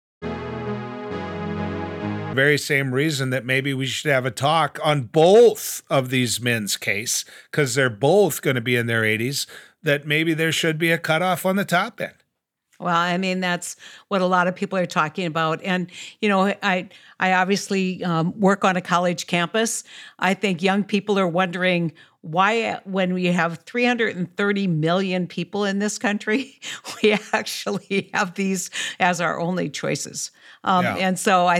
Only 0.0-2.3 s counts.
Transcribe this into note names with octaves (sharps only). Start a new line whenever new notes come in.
E2 B2 A3 G#4
B2 G#3
F#2 E3 G#3 G#4
F#2 E3 G#3
G#2 D#3 G#3